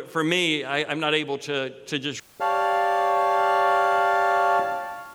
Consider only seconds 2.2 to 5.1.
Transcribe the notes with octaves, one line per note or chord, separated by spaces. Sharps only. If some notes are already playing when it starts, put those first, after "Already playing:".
G4 C#5 D5 F5 A5 F6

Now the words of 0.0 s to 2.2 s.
for me, I, I'm not able to, to just